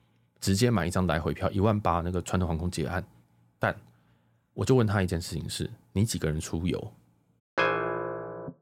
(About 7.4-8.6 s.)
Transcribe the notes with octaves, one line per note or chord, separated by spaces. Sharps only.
A#1 E3 F3 C5 G#5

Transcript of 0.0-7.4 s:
直接买一张来回票，一万八，那个传统航空结案。但我就问他一件事情是：你几个人出游